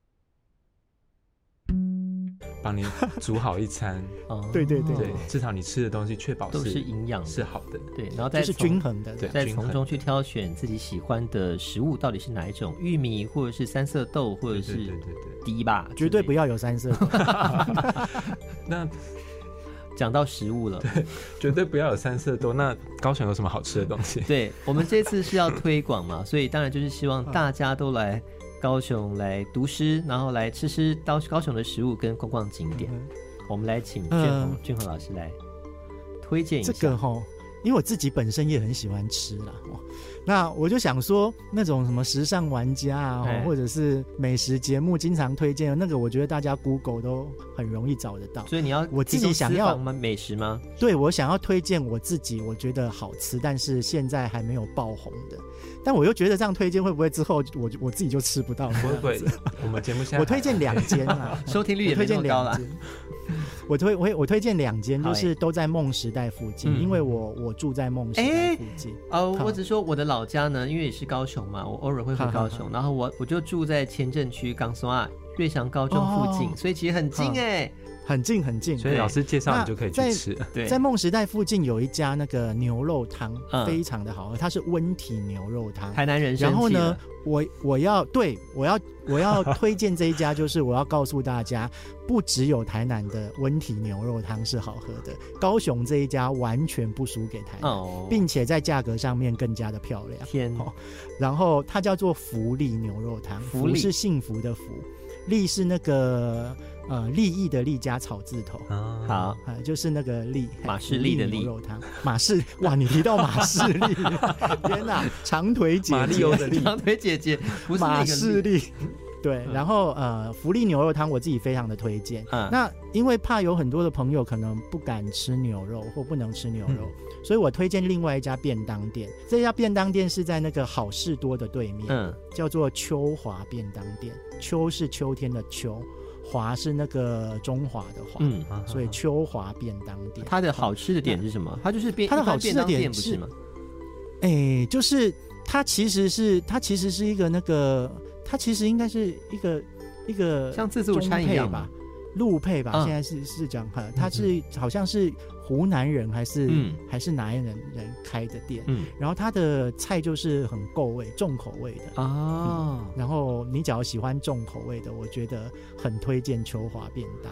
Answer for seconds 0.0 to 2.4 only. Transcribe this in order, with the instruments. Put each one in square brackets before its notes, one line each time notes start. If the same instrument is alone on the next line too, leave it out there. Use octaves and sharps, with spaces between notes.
[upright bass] F#3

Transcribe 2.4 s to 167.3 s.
帮你煮好一餐，对对对，对，至少你吃的东西确保是都是营养是好的，对，然后再是均衡的，对，再从中去挑选自己喜欢的食物到底是哪一种，玉米或者是三色豆或者是对对对对，籴吧，绝对不要有三色。豆。那讲到食物了，对，绝对不要有三色豆。那高雄有什么好吃的东西？对，我们这次是要推广嘛，所以当然就是希望大家都来。高雄来读诗，然后来吃吃高高雄的食物跟逛逛景点。嗯、我们来请俊宏、呃、俊宏老师来推荐一下这个哈，因为我自己本身也很喜欢吃啦。那我就想说，那种什么时尚玩家啊，嘿或者是美食节目经常推荐的那个，我觉得大家 Google 都很容易找得到。所以你要我自己想要美食吗？对，我想要推荐我自己，我觉得好吃，但是现在还没有爆红的。但我又觉得这样推荐会不会之后我我自己就吃不到？不会，我们节目下 我推荐两间啊， 收听率也推荐两间。我推我我推荐两间，就是都在梦时代附近，因为我我住在梦时代附近。哦，我只说我的老家呢，因为也是高雄嘛，我偶尔会回高雄，然后我我就住在前镇区港松啊瑞祥高中附近，所以其实很近哎，很近很近。所以老师介绍你就可以去吃。对，在梦时代附近有一家那个牛肉汤，非常的好喝，它是温体牛肉汤。台南人，然后呢，我我要对我要我要推荐这一家，就是我要告诉大家。不只有台南的温体牛肉汤是好喝的，高雄这一家完全不输给台南，哦、并且在价格上面更加的漂亮。天、哦，然后它叫做福利牛肉汤，福利是幸福的福，利是那个呃利益的利加草字头。哦、好、呃，就是那个利马士利的利牛肉汤，马士哇，你提到马士利，天哪，长腿姐姐，马力欧的利，长腿姐姐不是马士利。对，然后呃，福利牛肉汤我自己非常的推荐。嗯，那因为怕有很多的朋友可能不敢吃牛肉或不能吃牛肉，嗯、所以我推荐另外一家便当店。这家便当店是在那个好事多的对面，嗯，叫做秋华便当店。秋是秋天的秋，华是那个中华的华，嗯，所以秋华便当店。它的好吃的点是什么？它就是便它的好吃的点不是吗？哎，就是它其实是它其实是一个那个。它其实应该是一个一个像自助餐一样吧，陆配吧。现在是是讲哈，他是好像是湖南人还是还是哪一人人开的店。嗯，然后他的菜就是很够味，重口味的啊。然后你只要喜欢重口味的，我觉得很推荐秋华便当。